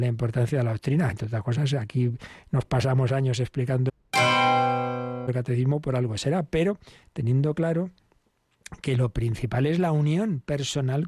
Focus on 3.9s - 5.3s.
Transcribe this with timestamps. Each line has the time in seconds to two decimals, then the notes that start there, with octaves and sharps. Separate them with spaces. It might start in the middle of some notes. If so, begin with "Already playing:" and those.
4.13 B2 C5 G5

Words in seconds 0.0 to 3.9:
la importancia de la doctrina. Entre otras cosas, aquí nos pasamos años explicando